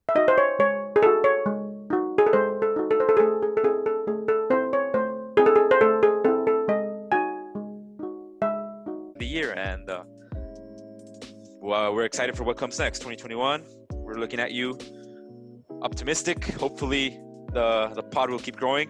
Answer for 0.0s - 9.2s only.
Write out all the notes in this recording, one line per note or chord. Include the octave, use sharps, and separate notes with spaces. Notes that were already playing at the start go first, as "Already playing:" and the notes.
E5
D#4 F#4 D#5
C5
C#5
G#3 C#5
G#4
D#4 F#4 A4
C#5
G#3
D#4 F#4
G#4
A4
G#3 C5
A4
D#4 F#4
A4
C5
A4
G#4
A3 A4
G#4
A4
C4 E4 G#4
A4
A3 G#4
A4
C4 E4 C5
C#5
A3 C5
C4 E4 G#4
A4
G#4
C5
A3 A4
G#4
C4 E4 A4
A4
G#3 D#5
D#4 F#4 G#5
G#3
D#4 F#4
G#3 E5
D#4 F#4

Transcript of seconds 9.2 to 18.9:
the year, and uh, well, we're excited for what comes next 2021 we're looking at you optimistic hopefully the the pod will keep growing